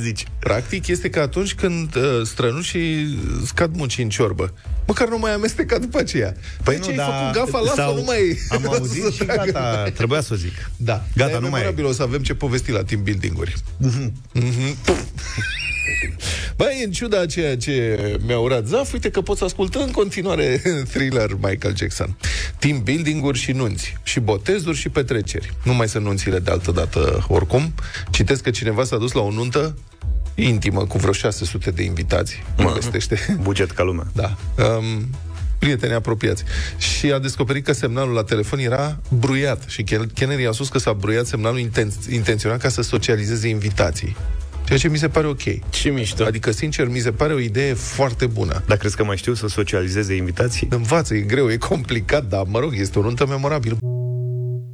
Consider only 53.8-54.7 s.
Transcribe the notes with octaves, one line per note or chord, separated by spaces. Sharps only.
B2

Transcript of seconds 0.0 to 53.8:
ce zici? Practic este ca atunci când uh, strănușii scad muncii în ciorbă. Măcar nu mai amesteca după aceea. Păi ce ai făcut gafa, lasă, sau- nu mai... Am auzit să și tragă. gata, trebuia să o zic. Da. Gata, Dar e nu mai ai. memorabil, o să avem ce povesti la team building-uri. Mhm. Băi, în ciuda a ceea ce mi-a urat Zaf, uite că poți asculta în continuare thriller Michael Jackson. Team building-uri și nunți. Și botezuri și petreceri. Nu mai sunt nunțile de altă dată oricum. Citesc că cineva s-a dus la o nuntă intimă cu vreo 600 de invitați. Mă vestește. Buget ca lumea. Da. Um, prieteni apropiați. Și a descoperit că semnalul la telefon era bruiat. Și Ken- Kennedy a spus că s-a bruiat semnalul inten- intenționat ca să socializeze invitații. Ceea ce mi se pare ok. Ce mișto. Adică, sincer, mi se pare o idee foarte bună. Dar crezi că mai știu să socializeze invitații? Învață, e greu, e complicat, dar, mă rog, este o nuntă memorabilă.